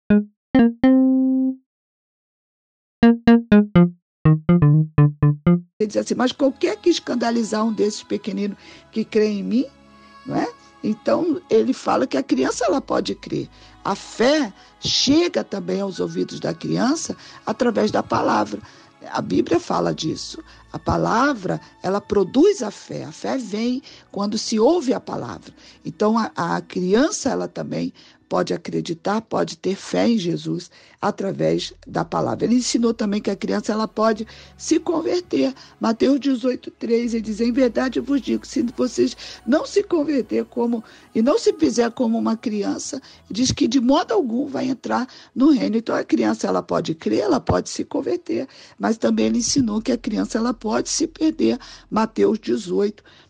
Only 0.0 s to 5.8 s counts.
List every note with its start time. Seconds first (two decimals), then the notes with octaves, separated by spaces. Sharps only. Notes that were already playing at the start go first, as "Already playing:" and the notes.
0.10 G#3
0.55 C4
0.59 A#3
0.84 C4
3.03 A#3
3.27 A#3
3.52 G#3
3.76 F3
4.25 D#3
4.49 F3
4.62 D3
4.74 D#3
4.98 D3
5.23 D3
5.47 F3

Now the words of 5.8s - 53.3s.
Ele diz assim: Mas qualquer que escandalizar um desses pequeninos que crê em mim, não é? Então, ele fala que a criança ela pode crer. A fé chega também aos ouvidos da criança através da palavra. A Bíblia fala disso. A palavra, ela produz a fé. A fé vem quando se ouve a palavra. Então, a, a criança, ela também pode acreditar, pode ter fé em Jesus através da palavra. Ele ensinou também que a criança ela pode se converter. Mateus 18, 3, ele diz: Em verdade eu vos digo, se vocês não se converter como e não se fizer como uma criança, diz que de modo algum vai entrar no reino. Então a criança ela pode crer, ela pode se converter, mas também ele ensinou que a criança ela pode se perder. Mateus 18,